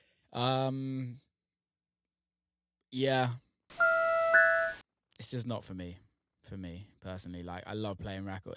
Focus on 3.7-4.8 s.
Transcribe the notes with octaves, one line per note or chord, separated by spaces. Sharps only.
E5 F6
F#6 G#6 A6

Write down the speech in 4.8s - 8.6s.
it's just not for me. For me personally, like I love playing record.